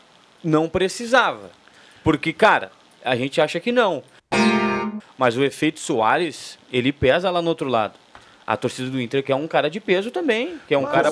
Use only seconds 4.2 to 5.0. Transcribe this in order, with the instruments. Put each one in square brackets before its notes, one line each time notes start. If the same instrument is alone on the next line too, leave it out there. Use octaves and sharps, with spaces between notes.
[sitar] C3 F4 A#4 [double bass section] G#3 A3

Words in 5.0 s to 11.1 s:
Mas o efeito Soares, ele pesa lá no outro lado. A torcida do Inter quer um cara de peso também, que é um Mas cara